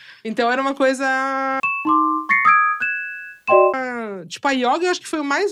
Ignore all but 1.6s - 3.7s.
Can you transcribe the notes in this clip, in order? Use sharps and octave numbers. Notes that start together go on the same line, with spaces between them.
C#6 E7
D#4 C6 D6
C#6 A6 A#6 C7 C#7
D#6 E6 G#6 D7
F#6 G#6 E7
F#4 D5 D#5 G5 C6 E7